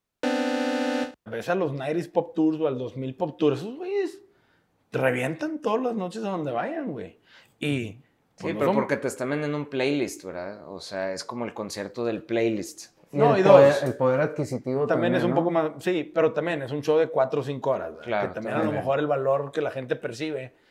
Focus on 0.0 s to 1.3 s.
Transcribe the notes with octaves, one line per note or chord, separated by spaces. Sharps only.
B3 C4 D4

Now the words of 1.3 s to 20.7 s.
ves a los 90s Pop Tours o al 2000 Pop Tours, esos güeyes revientan todas las noches a donde vayan, güey. Y. Sí, no pero son- porque te están vendiendo un playlist, ¿verdad? O sea, es como el concierto del playlist. Y No, el, y poder, dos. el poder adquisitivo También es un ¿no? poco más, sí, pero también es un show de 4 o 5 horas, ¿verdad? Claro, que también a lo también. mejor el valor que la gente percibe